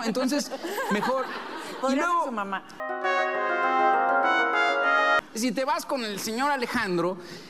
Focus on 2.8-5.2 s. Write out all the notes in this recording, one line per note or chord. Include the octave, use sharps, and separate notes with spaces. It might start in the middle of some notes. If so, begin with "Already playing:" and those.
Already playing: C4 D#5
F#4
F#4 C#5
D#5
G#3 C5
F4
C4
G#3
A#3
C#4
E4 F#5
A#3
G#4 F5
C#4
C#4 D#5
G#4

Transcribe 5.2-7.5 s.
si te vas con el señor Alejandro,